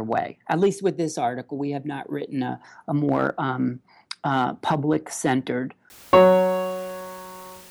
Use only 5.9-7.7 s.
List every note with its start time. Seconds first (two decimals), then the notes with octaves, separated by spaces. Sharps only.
6.13 F#3 C#5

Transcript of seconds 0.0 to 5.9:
way. At least with this article, we have not written a, a more um, uh, public centered